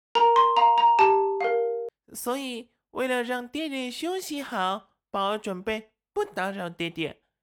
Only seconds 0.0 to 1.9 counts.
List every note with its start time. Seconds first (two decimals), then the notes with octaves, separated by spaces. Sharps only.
0.15 A#4 A#5
0.36 C6
0.57 F5 A#5
0.78 A#5
0.99 G4 A5
1.41 A#4 F5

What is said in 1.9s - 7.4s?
所以为了让爹爹休息好，宝儿准备不打扰爹爹。